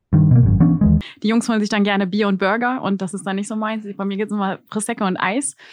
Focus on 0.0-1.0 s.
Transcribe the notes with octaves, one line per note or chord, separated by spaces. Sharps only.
G2 D#3
B2 A#3
G#1 F#2
E3 B3 C#4 D4
D#2 E3 G#3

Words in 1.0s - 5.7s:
die Jungs holen sich dann gerne Bier und Burger und das ist dann nicht so meins. Bei mir gibt's immer Prosecco und Eis